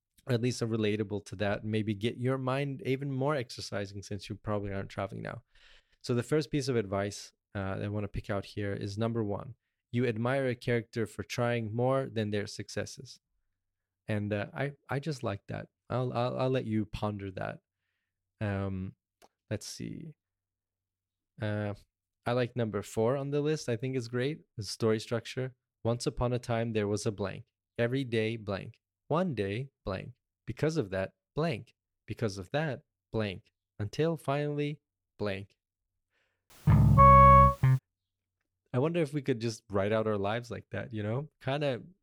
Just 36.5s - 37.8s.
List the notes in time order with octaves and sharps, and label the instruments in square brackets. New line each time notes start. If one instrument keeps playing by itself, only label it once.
[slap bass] C#2 A2 D#3
[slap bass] C2 [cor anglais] C#5
[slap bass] C3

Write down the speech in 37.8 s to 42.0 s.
I wonder if we could just write out our lives like that. You know, kind of,